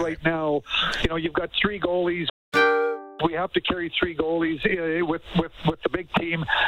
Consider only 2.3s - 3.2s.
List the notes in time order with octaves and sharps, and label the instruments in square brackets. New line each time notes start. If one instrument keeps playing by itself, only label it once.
[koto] D4 G4 G5 [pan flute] A#4